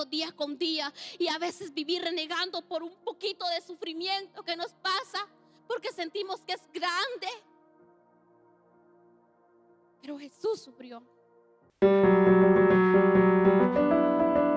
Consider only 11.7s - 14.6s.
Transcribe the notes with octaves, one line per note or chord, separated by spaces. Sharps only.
G3
F#3
F#3
G3
F#3
F#3
G3
F#3
G3
B3
D4
E4
E4
D4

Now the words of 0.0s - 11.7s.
día con día y a veces vivir renegando por un poquito de sufrimiento que nos pasa porque sentimos que es grande? Pero Jesús sufrió